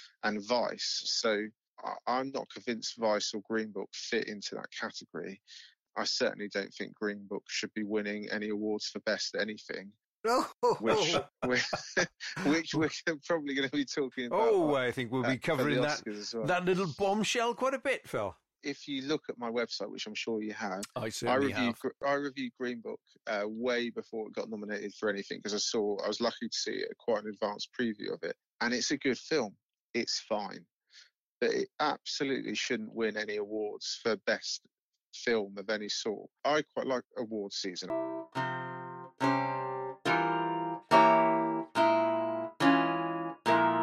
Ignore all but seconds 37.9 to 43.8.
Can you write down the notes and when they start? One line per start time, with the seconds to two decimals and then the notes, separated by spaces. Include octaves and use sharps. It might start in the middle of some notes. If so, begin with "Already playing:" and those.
Already playing: C3 G3 E4
38.35 C3 F3 C4
39.20 C3 G3 C#4 G4 C5
40.05 E3 G3 C4 F4 A#4
40.91 E3 A#3 E4 G4 C#5
41.75 A#2 G#3 E4
42.60 E3 G#3 C#4 F4
43.46 A#2 F3 G#3 E4 A#4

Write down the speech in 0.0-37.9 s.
and Vice. So I'm not convinced Vice or Green Book fit into that category. I certainly don't think Green Book should be winning any awards for best anything Oh, which which, which we're probably going to be talking about. Oh, I think we'll be covering that, well. that little bombshell quite a bit, Phil. If you look at my website, which I'm sure you have, I I reviewed have. I reviewed Green Book uh, way before it got nominated for anything because I saw I was lucky to see a quite an advanced preview of it, and it's a good film. It's fine, it absolutely shouldn't win any awards for best film of any sort. I quite like awards season.